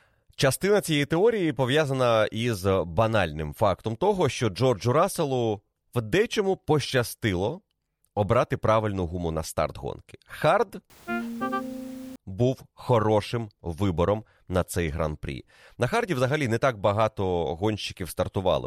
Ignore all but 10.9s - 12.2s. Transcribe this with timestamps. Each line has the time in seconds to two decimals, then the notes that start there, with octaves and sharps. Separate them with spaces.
11.08 A#3 F4
11.41 C4 G4
11.52 G4